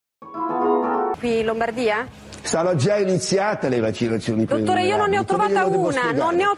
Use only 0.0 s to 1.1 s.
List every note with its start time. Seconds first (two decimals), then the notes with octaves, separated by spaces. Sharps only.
0.22 C#5
0.34 E4 F4
0.48 B3 G#4 C#5 A5
0.60 B3 F4 G#4 A#5
0.82 C#4 A4 A#4 G5
0.94 F#4